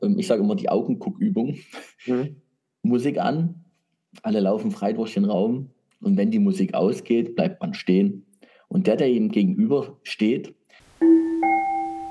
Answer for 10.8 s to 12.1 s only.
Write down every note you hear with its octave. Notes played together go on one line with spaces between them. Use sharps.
E4
G5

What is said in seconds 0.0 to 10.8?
Ähm, Ich sage immer die Augenguckübung. Hm. Musik an, alle laufen frei durch den Raum und wenn die Musik ausgeht, bleibt man stehen. Und der, der ihm gegenüber steht,